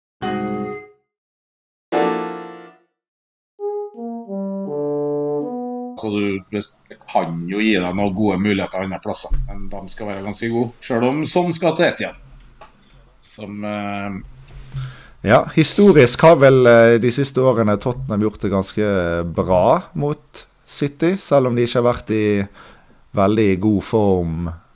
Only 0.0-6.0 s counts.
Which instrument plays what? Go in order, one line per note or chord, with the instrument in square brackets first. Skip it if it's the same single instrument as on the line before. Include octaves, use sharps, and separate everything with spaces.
[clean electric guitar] C2 [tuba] G#2 [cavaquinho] F#4 [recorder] G#4
[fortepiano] F3 A#3 D4 E4 F#4 A4
[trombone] G#4
A#3
G3
D3
B3